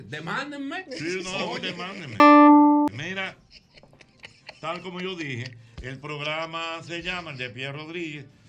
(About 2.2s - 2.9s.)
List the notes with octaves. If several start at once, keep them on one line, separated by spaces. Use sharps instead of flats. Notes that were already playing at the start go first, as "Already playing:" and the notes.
Already playing: D4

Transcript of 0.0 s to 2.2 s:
Demándenme. Sí, no, oye, mándeme.